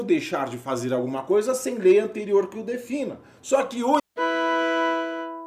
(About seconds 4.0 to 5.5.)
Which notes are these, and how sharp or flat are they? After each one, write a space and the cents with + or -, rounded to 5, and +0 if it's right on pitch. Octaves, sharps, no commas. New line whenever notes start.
E4 +0 B4 +5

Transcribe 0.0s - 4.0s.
deixar de fazer alguma coisa sem lei anterior que o defina. Só que o